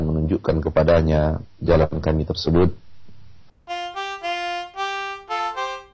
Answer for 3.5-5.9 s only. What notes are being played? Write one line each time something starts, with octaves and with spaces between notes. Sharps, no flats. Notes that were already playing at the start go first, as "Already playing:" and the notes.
F4
G4
F4
G4
F4 A4
G4 C5